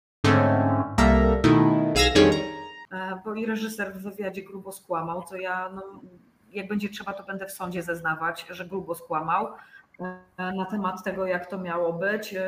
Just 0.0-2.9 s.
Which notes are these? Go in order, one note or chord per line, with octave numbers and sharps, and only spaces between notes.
G#2 D3 A3 C4 C#4
C2 G3 A#3 A4 E5 A#5
B2 D#3 A3 E4
B1 G#4 F5 E6 G#6 A#6
F2 D3 D#3 G3 G#4 C#5
A#5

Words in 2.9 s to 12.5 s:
bo i reżyser w wywiadzie grubo skłamał, co ja, no, jak będzie trzeba, to będę w sądzie zeznawać, że grubo skłamał na temat tego, jak to miało być.